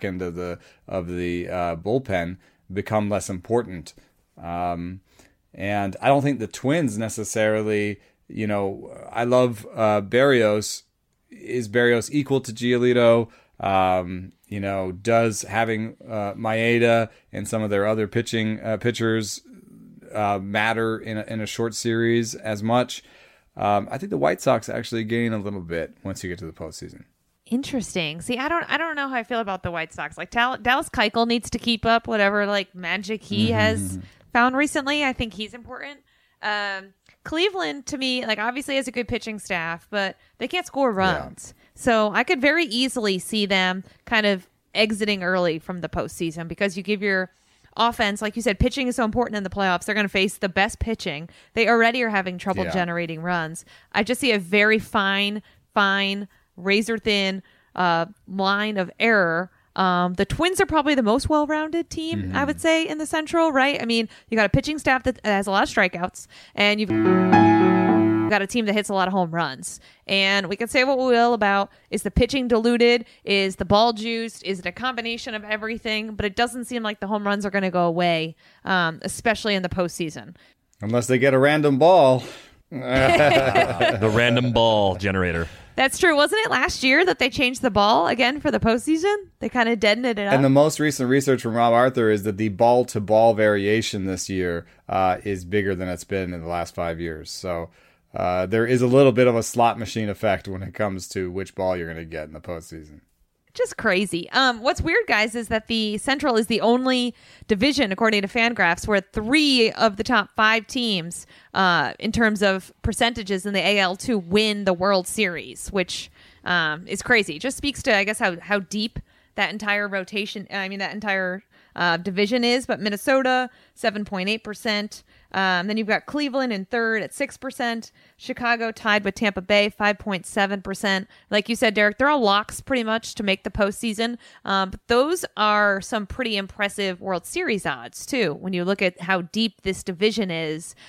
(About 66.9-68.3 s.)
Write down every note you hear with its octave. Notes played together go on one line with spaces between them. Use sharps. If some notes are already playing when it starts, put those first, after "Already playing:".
Already playing: A2
F#3
A2 G#5
F#3
A2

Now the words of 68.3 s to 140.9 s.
got a team that hits a lot of home runs. And we can say what we will about is the pitching diluted, is the ball juiced, is it a combination of everything? But it doesn't seem like the home runs are going to go away, um, especially in the postseason. Unless they get a random ball. the random ball generator. That's true. Wasn't it last year that they changed the ball again for the postseason? They kind of deadened it up. And the most recent research from Rob Arthur is that the ball to ball variation this year uh, is bigger than it's been in the last five years. So uh, there is a little bit of a slot machine effect when it comes to which ball you're going to get in the postseason just crazy. Um, what's weird, guys, is that the Central is the only division, according to Fangraphs, where three of the top five teams, uh, in terms of percentages in the AL, to win the World Series, which um, is crazy. It just speaks to, I guess, how how deep that entire rotation. I mean, that entire uh, division is. But Minnesota, seven point eight percent. Um, then you've got Cleveland in third at 6%. Chicago tied with Tampa Bay, 5.7%. Like you said, Derek, they're all locks pretty much to make the postseason. Um, but those are some pretty impressive World Series odds, too, when you look at how deep this division is.